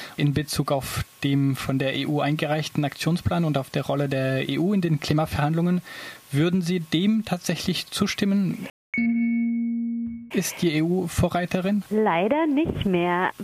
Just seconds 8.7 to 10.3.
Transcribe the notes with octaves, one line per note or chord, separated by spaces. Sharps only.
A#3 C#7